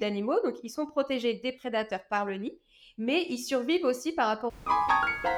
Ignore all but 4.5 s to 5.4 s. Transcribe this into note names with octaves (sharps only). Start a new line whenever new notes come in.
G#5 B5 C6 D6 D#6
G5 A5 A#5 C#6 D#6 G#6
F6 C#7
C5 F5 F#5 A#5 B6